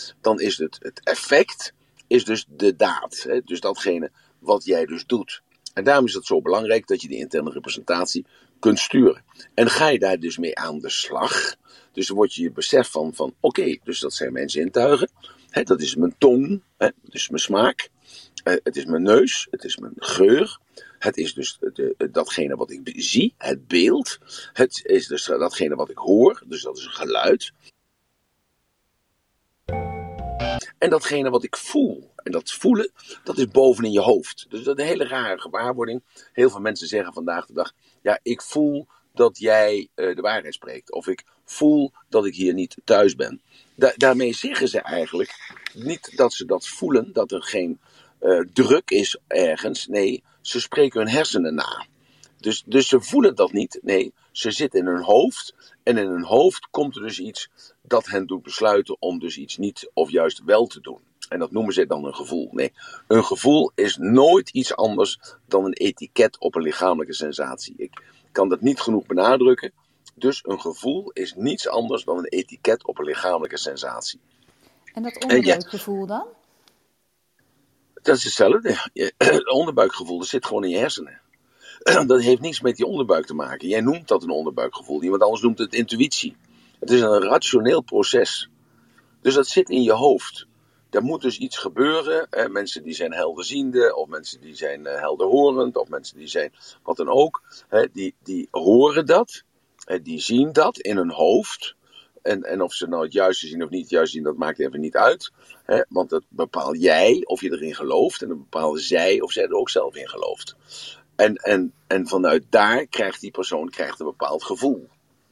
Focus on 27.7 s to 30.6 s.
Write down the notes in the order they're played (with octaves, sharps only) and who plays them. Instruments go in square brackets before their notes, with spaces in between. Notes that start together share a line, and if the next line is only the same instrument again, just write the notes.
[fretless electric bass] F2 E3 A3 [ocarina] A4 [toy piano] C5 G5
[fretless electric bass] B1 [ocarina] F5
[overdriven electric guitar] B2 G5 [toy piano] D5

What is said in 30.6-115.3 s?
En datgene wat ik voel. En dat voelen, dat is bovenin je hoofd. Dus dat is een hele rare gewaarwording. Heel veel mensen zeggen vandaag de dag: ja, ik voel dat jij uh, de waarheid spreekt. Of ik voel dat ik hier niet thuis ben. Da daarmee zeggen ze eigenlijk niet dat ze dat voelen, dat er geen uh, druk is ergens. Nee, ze spreken hun hersenen na. Dus, dus ze voelen dat niet. Nee, ze zitten in hun hoofd. En in hun hoofd komt er dus iets dat hen doet besluiten om dus iets niet of juist wel te doen. En dat noemen ze dan een gevoel. Nee, een gevoel is nooit iets anders dan een etiket op een lichamelijke sensatie. Ik kan dat niet genoeg benadrukken. Dus een gevoel is niets anders dan een etiket op een lichamelijke sensatie. En dat onderbuikgevoel dan? Dat is hetzelfde. Het onderbuikgevoel dat zit gewoon in je hersenen. Dat heeft niets met die onderbuik te maken. Jij noemt dat een onderbuikgevoel. Iemand anders noemt het intuïtie. Het is een rationeel proces. Dus dat zit in je hoofd er moet dus iets gebeuren. Hè? Mensen die zijn helderziende, of mensen die zijn uh, helderhorend, of mensen die zijn wat dan ook. Hè? Die, die horen dat, hè? die zien dat in hun hoofd. En, en of ze nou het juiste zien of niet het juiste zien, dat maakt even niet uit. Hè? Want dat bepaal jij of je erin gelooft. En dat bepalen zij of zij er ook zelf in gelooft. En, en, en vanuit daar krijgt die persoon krijgt een bepaald gevoel